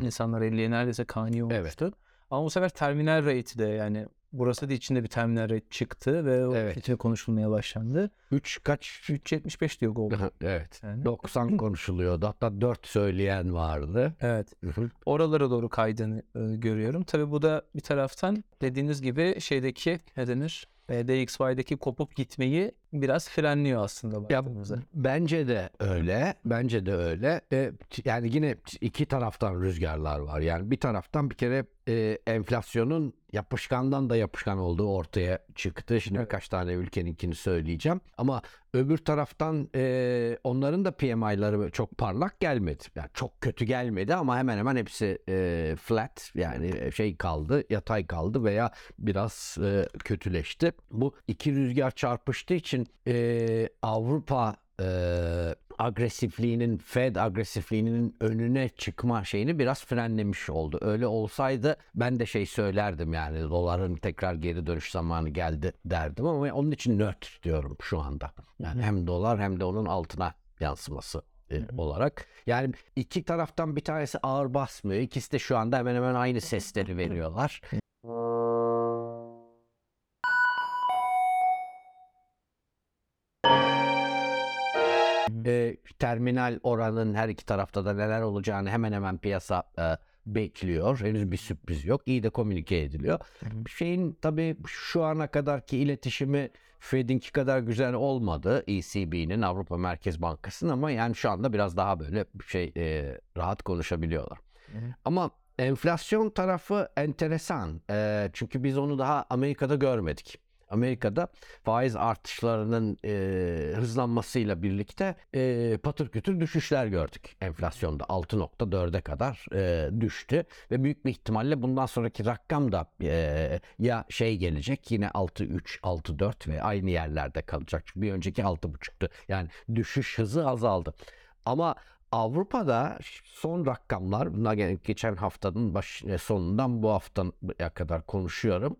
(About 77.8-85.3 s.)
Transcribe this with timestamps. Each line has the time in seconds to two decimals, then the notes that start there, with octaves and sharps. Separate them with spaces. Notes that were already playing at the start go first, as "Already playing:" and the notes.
78.05 A#2
80.24 B5 F#6
80.58 B5
80.89 F#5
83.44 C#3 A#3 C#4 C5 G5 A#5
84.74 F4 A#4 D#5 E5 G#5 A#5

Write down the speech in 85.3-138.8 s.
E, terminal oranın her iki tarafta da neler olacağını hemen hemen piyasa e, bekliyor. Henüz bir sürpriz yok. İyi de komünike ediliyor. Şeyin tabii şu ana kadarki iletişimi Fed'inki kadar güzel olmadı. ECB'nin Avrupa Merkez Bankası'nın ama yani şu anda biraz daha böyle şey e, rahat konuşabiliyorlar. Ama enflasyon tarafı enteresan. E, çünkü biz onu daha Amerika'da görmedik. Amerika'da faiz artışlarının e, hızlanmasıyla birlikte e, patır kütür düşüşler gördük. Enflasyonda 6.4'e kadar e, düştü ve büyük bir ihtimalle bundan sonraki rakam da e, ya şey gelecek yine 6.3, 6.4 ve aynı yerlerde kalacak. Çünkü bir önceki 6.5'tu. Yani düşüş hızı azaldı. Ama Avrupa'da son rakamlar, bunlar gene geçen haftanın baş, e, sonundan bu haftaya kadar konuşuyorum.